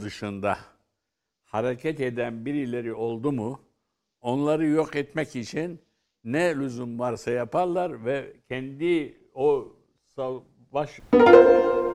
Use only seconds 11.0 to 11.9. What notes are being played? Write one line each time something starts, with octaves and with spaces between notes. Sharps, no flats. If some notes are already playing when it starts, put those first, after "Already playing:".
B3
A#4
F4
C5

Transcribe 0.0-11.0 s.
dışında hareket eden birileri oldu mu onları yok etmek için ne lüzum varsa yaparlar ve kendi o savaş